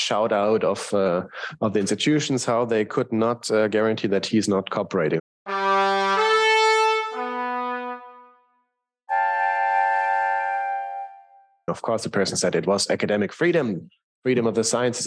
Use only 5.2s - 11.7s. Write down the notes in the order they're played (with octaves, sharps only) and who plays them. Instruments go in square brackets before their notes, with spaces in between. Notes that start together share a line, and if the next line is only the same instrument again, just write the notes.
[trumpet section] G3
A4
B3
[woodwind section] C#5 F5 G5 [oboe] A5